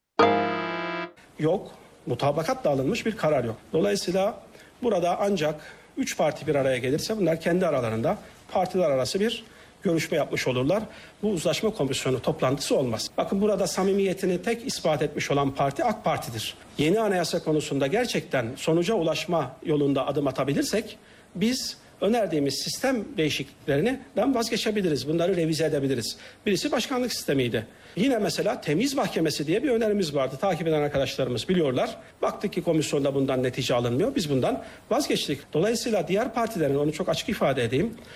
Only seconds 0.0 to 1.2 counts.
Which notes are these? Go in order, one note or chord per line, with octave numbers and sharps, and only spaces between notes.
G#2 F3 E4 A#4 F5 D#6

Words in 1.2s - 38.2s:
yok. Mutabakatla alınmış bir karar yok. Dolayısıyla burada ancak üç parti bir araya gelirse bunlar kendi aralarında partiler arası bir görüşme yapmış olurlar. Bu uzlaşma komisyonu toplantısı olmaz. Bakın burada samimiyetini tek ispat etmiş olan parti AK Parti'dir. Yeni anayasa konusunda gerçekten sonuca ulaşma yolunda adım atabilirsek biz önerdiğimiz sistem değişikliklerinden vazgeçebiliriz. Bunları revize edebiliriz. Birisi başkanlık sistemiydi. Yine mesela temiz mahkemesi diye bir önerimiz vardı. Takip eden arkadaşlarımız biliyorlar. Baktık ki komisyonda bundan netice alınmıyor. Biz bundan vazgeçtik. Dolayısıyla diğer partilerin onu çok açık ifade edeyim.